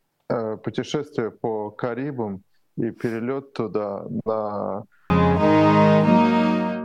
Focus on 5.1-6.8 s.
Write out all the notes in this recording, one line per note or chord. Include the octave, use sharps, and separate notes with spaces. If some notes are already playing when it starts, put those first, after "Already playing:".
Already playing: F2 C#3 G#3
G#2 D#3 G#3 D#4
F#3 A#3 D#4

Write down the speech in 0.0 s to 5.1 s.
э, путешествие по Карибам и перелет туда на